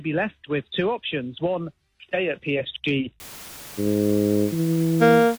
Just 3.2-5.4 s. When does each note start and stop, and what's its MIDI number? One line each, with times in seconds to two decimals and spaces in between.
3.78 4.45 44
4.53 5.19 52
5.01 5.30 58